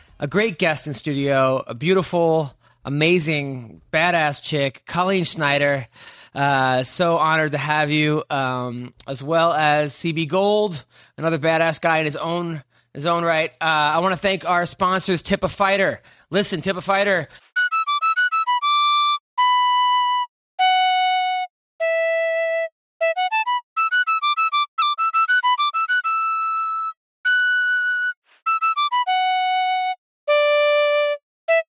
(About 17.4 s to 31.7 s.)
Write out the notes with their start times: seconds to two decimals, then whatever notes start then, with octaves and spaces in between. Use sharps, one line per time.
17.56 F#6
17.72 E6
17.87 D6
18.02 E6
18.17 F#6
18.32 E6
18.47 B5
18.62 D6
19.38 B5
20.59 F#5
21.80 E5
23.01 E5
23.16 F#5
23.31 A5
23.46 B5
23.77 E6
23.91 F#6
24.07 E6
24.22 D6
24.37 E6
24.52 D6
24.78 E6
24.82 D6
24.98 E6
25.14 E6
25.28 F#6
25.43 B5
25.58 D6
25.74 E6
25.89 F#6
26.04 E6
27.25 F#6
28.46 E6
28.61 E6
28.76 D6
28.91 B5
29.07 F#5
30.28 D5
31.48 E5